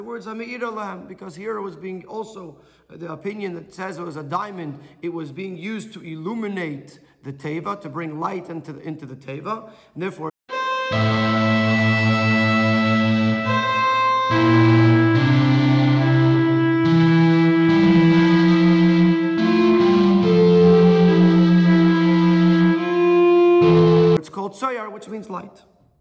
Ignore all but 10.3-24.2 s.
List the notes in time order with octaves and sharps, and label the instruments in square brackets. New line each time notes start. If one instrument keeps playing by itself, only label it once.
[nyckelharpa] C5
[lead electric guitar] A2 [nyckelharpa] E5
[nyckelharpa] C5
[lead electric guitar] A#2 [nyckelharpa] E4
[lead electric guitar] C3 [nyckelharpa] D4
[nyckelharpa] E4
[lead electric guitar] E3
G3
F3
E3
F3
[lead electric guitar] A3 [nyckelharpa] F4
[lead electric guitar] G3
[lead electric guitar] F3 [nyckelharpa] A4
[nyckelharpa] G4
E4
E4
E4
F4
[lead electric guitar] E3 [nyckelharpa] A4